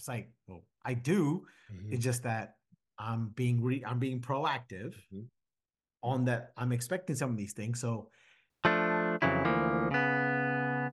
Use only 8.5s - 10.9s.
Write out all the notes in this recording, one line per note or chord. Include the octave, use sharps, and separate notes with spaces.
F3 A3 D4
F2 A2 C#3 E3 F#3 E4
D2 E3 F3 A#3
C#3 B3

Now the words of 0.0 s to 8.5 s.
It's like, well, I do. Mm-hmm. It's just that I'm being re- I'm being proactive mm-hmm. on that. I'm expecting some of these things. So